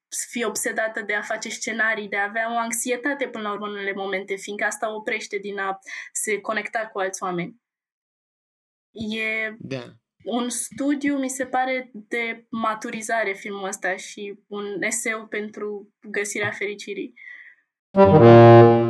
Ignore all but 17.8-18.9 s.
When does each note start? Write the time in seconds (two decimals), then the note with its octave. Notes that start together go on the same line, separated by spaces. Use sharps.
17.97 G3
18.04 G2
18.11 D#3
18.18 A#2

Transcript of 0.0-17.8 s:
fi obsedată de a face scenarii, de a avea o anxietate până la urmă în unele momente, fiindcă asta o oprește din a se conecta cu alți oameni. E Da. un studiu, mi se pare, de maturizare filmul ăsta și un eseu pentru găsirea fericirii.